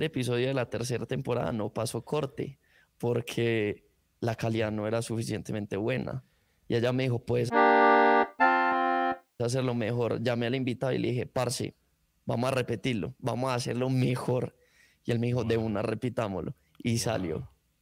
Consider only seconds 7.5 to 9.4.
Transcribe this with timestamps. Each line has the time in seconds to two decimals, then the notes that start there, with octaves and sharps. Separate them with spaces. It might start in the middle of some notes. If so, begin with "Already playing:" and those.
7.51 A#3 D4 G4
8.40 C4 F4 F5 A5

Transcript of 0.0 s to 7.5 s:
episodio de la tercera temporada no pasó corte porque la calidad no era suficientemente buena. Y ella me dijo, puedes